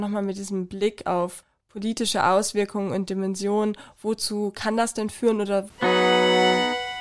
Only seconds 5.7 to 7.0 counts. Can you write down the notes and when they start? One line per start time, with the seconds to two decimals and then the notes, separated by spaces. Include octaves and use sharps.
5.83 F#3 B3 D#4 G#4 B4 F#5 B5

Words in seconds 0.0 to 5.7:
nochmal mit diesem Blick auf politische Auswirkungen und Dimensionen, wozu kann das denn führen oder